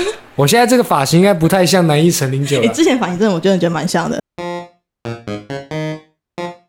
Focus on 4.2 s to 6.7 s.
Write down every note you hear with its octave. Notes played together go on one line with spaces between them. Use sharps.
F3
A#2
G#2
C#3
D#3
F3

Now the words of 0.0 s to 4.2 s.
我现在这个发型应该不太像南一陈零九。你之前发型真的，我真的觉得蛮像的。